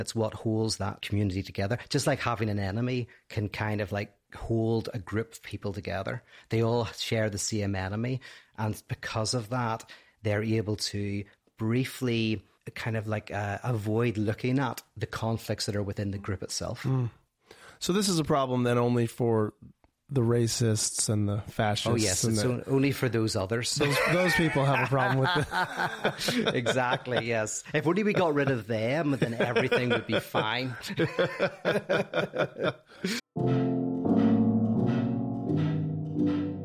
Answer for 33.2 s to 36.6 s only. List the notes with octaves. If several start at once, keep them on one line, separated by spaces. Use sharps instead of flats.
C2 C3 F3 A3
A1 A2 F#3 A#3
C2 A#2 F#3
G#1 G2 D#3 G3 B3
G2 D3 F#3 B3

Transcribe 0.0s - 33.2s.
It's what holds that community together. Just like having an enemy can kind of like hold a group of people together. They all share the same enemy, and because of that, they're able to briefly kind of like uh, avoid looking at the conflicts that are within the group itself. Mm. So this is a problem then only for the racists and the fascists. Oh yes, it's the, only for those others.Ose, those, people have a problem with it. exactly. Yes. If only we got rid of them, then everything would be fine. yeah.